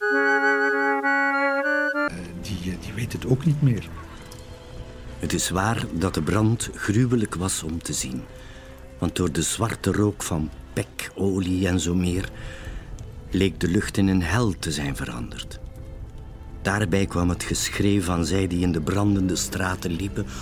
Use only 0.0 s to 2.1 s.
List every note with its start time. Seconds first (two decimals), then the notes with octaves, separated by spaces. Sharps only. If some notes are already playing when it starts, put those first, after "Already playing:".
Already playing: G#4 F#6
0.11 C#4
0.41 G#4
0.71 C#4
1.01 C#4 F#6
1.31 C#5 F6
1.62 D4 F#6
1.92 D4 F6